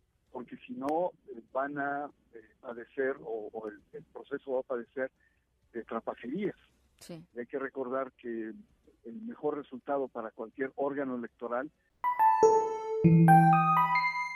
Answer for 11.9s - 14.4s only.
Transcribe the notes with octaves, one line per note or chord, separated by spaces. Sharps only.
B5
A5
A4
E3
G5
D#6
B5
C7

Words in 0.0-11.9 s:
porque si no eh, van a eh, padecer o, el, proceso va a padecer de trapacerías. Sí. hay que recordar que el mejor resultado para cualquier órgano electoral